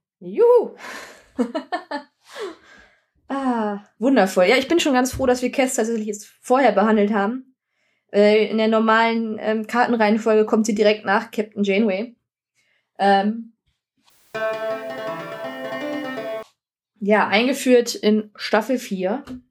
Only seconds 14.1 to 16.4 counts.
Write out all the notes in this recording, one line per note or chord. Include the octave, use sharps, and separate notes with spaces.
A3
A3
C4
C4
A3
E3
G3
A3
C4
A3
C4
D4
C4
C4
A3